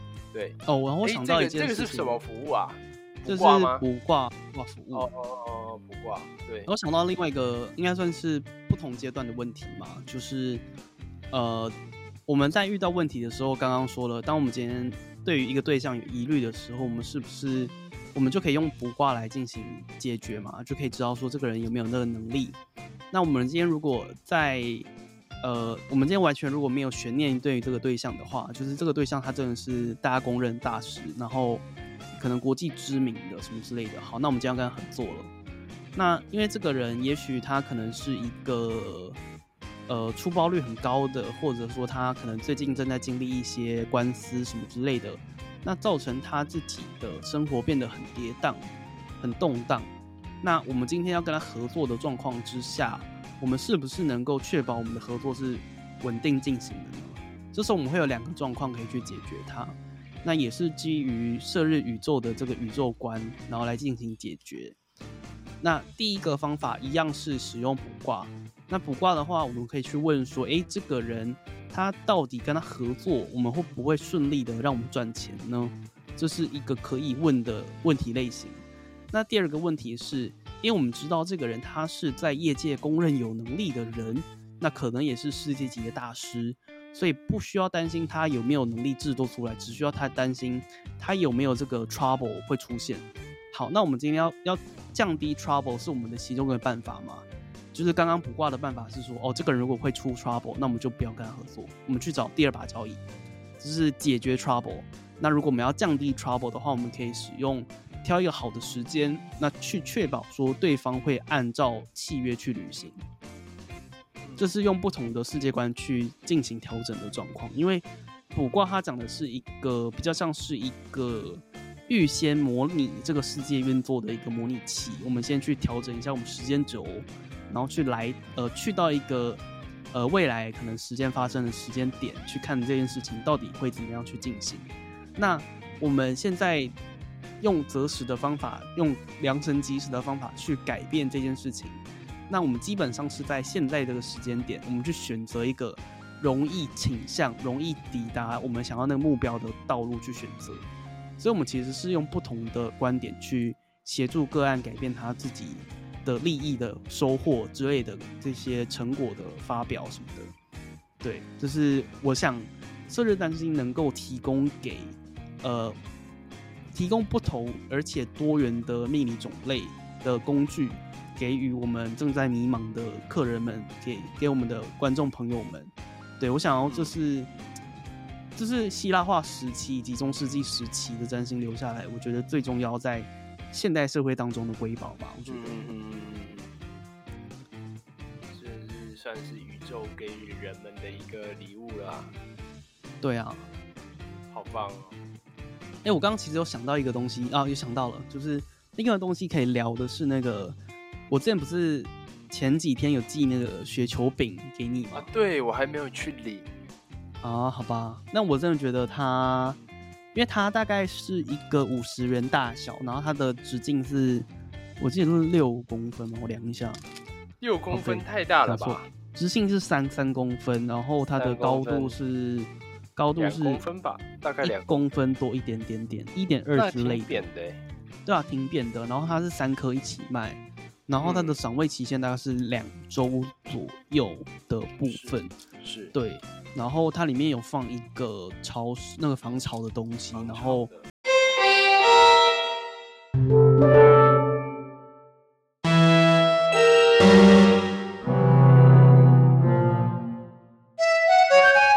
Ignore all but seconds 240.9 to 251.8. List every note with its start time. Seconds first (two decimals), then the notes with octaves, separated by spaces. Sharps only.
241.06 C5
241.39 G4 G5
241.81 A#4 E5
243.14 C3
243.30 A4
243.58 C#4 D5
243.74 A4
245.65 E3 E5
246.52 G4 A#4 E6
247.00 G2 F#3 G3
248.04 C3 E3 F#3 B3
249.40 A#2 F3
250.79 E5
251.08 F#5
251.30 C#5
251.43 G6
251.55 G#5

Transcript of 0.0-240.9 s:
对哦，我想到一件事情，这个是什么服务啊？这是卜卦卦服务。哦哦哦，卜卦。对，我想到另外一个，应该算是不同阶段的问题嘛，就是呃，我们在遇到问题的时候，刚刚说了，当我们今天对于一个对象有疑虑的时候，我们是不是我们就可以用卜卦来进行解决嘛？就可以知道说这个人有没有那个能力？那我们今天如果在呃，我们今天完全如果没有悬念对于这个对象的话，就是这个对象他真的是大家公认大师，然后可能国际知名的什么之类的。好，那我们今天要跟他合作了。那因为这个人也许他可能是一个呃出包率很高的，或者说他可能最近正在经历一些官司什么之类的，那造成他自己的生活变得很跌宕、很动荡。那我们今天要跟他合作的状况之下。我们是不是能够确保我们的合作是稳定进行的呢？这时候我们会有两个状况可以去解决它，那也是基于射日宇宙的这个宇宙观，然后来进行解决。那第一个方法一样是使用卜卦。那卜卦的话，我们可以去问说：诶，这个人他到底跟他合作，我们会不会顺利的让我们赚钱呢？这是一个可以问的问题类型。那第二个问题是。因为我们知道这个人他是在业界公认有能力的人，那可能也是世界级的大师，所以不需要担心他有没有能力制作出来，只需要他担心 他有没有这个 trouble 会出现。好，那我们今天要要 降低 trouble 是我们的其中一个办法嘛？就是刚刚卜卦的办法是说，哦，这个人如果会出 trouble，那我们就不要跟他合作，我们去找第二把交椅，就是解决 trouble。那如果我们要降低 trouble 的话，我们可以使用。挑一个好的时间，那去确保说对方会按照契约去履行，这是用不同的世界观去进行调整的状况。因为卜卦它讲的是一个比较像是一个预先模拟这个世界运作的一个模拟器。我们先去调整一下我们时间轴，然后去来呃去到一个呃未来可能时间发生的时间点去看这件事情到底会怎么样去进行。那我们现在。用择时的方法，用良辰吉时的方法去改变这件事情。那我们基本上是在现在这个时间点，我们去选择一个容易倾向、容易抵达我们想要那个目标的道路去选择。所以，我们其实是用不同的观点去协助个案改变他自己的利益的收获之类的这些成果的发表什么的。对，就是我想，射日担心能够提供给呃。提供不同而且多元的命理种类的工具，给予我们正在迷茫的客人们，给给我们的观众朋友们。对我想要，这是这是希腊化时期以及中世纪时期的占星留下来，我觉得最重要在现代社会当中的瑰宝吧。我觉得，嗯这是算是宇宙给予人们的一个礼物啦。对啊，好棒哦。哎，我刚刚其实有想到一个东西啊，又想到了，就是另外东西可以聊的是那个，我之前不是前几天有寄那个雪球饼给你吗？对，我还没有去领。啊，好吧，那我真的觉得它，因为它大概是一个五十元大小，然后它的直径是，我记得是六公分嘛，我量一下，六公分太大了吧？直径是三三公分，然后它的高度是。高度是公分吧，大概两公分多一点点点，一点二之类的。对啊，挺扁的。然后它是三颗一起卖，然后它的赏味期限大概是两周左右的部分。是，对。然后它里面有放一个潮那个防潮的东西，然后